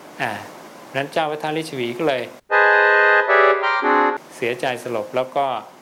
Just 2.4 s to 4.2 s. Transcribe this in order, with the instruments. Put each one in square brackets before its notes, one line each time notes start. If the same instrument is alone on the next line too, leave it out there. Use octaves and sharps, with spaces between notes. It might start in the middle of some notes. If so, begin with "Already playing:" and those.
[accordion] G#4 B4 C5 D#5 G#5 A5
G4 G#4 B4 C#5 D5 E5
G5 A#5 C6 D6 F6
C4 D4 F#4 G#4